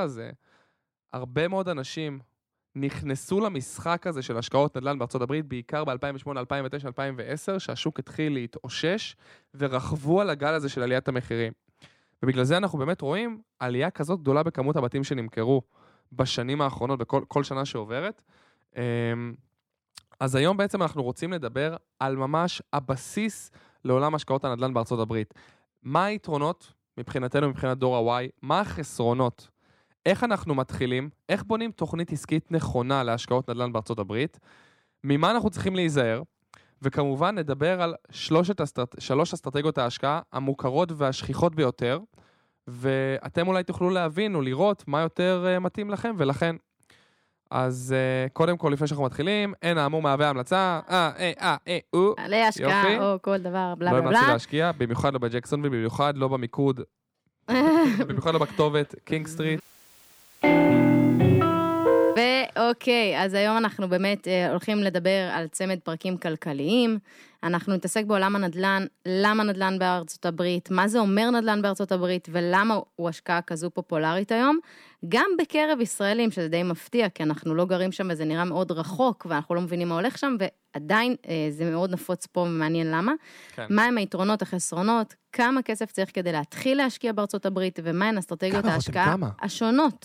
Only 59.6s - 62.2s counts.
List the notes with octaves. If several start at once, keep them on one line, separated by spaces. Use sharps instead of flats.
E3 C4 D4 F#4 C7
B2 E3
G#2 C3 F3 C#4 F#4
E4 E6
A#4 C5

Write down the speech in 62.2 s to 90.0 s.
ואוקיי, אז היום אנחנו באמת אה, הולכים לדבר על צמד פרקים כלכליים. אנחנו נתעסק בעולם הנדל"ן, למה נדל"ן בארצות הברית, מה זה אומר נדל"ן בארצות הברית ולמה הוא השקעה כזו פופולרית היום. גם בקרב ישראלים, שזה די מפתיע, כי אנחנו לא גרים שם וזה נראה מאוד רחוק ואנחנו לא מבינים מה הולך שם, ועדיין אה, זה מאוד נפוץ פה ומעניין למה. כן. מהם היתרונות, החסרונות, כמה כסף צריך כדי להתחיל להשקיע בארצות הברית ומהן אסטרטגיות ההשקעה כמה?